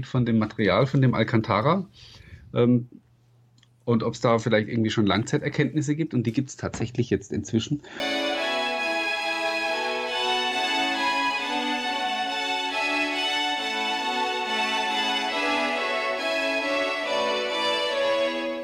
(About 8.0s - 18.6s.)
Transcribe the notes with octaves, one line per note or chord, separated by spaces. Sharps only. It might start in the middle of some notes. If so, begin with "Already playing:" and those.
Already playing: A3 C#4 E4 G#4 D5 F#5
B3 F#4 A4 E5 G#5
A3 E4 G#4 E5 G#5
A3 E4 G#4
B3 F#4 A4
B3 F#4 A4 F#5 A5
A3 C#4 E4 G#4 F#5 A5
A3 C#4 G#4 G#5 B5
B3 D4 G#4 F#5 A5
A3 C#4 F#4
C#4 F#4 A4 F#5 A5
D4 F#4 A4 E5 G#5
D4 A4 F#5 A5
A3 C#4 E4 A4 F#5 A5
B3 F#4 A4
A3 C#4 F#4 A4 F#5 A5
A3 C#4 E4 G#4 F#5 A5
B3 D4 G#4 E5 G#5
B3 F#4 A4 C#5 E5
C#4 E4 A4 E5 G#5
D4 F#4 A4 C#5 E5
A3 C#4 F#4 A4 B4 D5
A3 E4 A4 B4 D5
B3 E4 G#4 C#5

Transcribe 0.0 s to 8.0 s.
von dem Material, von dem Alcantara. Ähm, und ob es da vielleicht irgendwie schon Langzeiterkenntnisse gibt. Und die gibt es tatsächlich jetzt inzwischen.